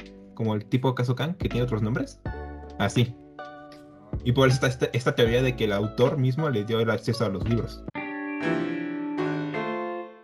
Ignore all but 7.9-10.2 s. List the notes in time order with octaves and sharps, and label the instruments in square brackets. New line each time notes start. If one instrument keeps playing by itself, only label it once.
[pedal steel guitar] D4 G4 C#5
[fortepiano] C3 E3 F3
G#1 F#4
[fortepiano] A3 [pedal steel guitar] F4 C5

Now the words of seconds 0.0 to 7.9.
como el tipo caso Kang, que tiene otros nombres, así. Y por eso está esta, teoría de que el autor mismo le dio el acceso a los libros.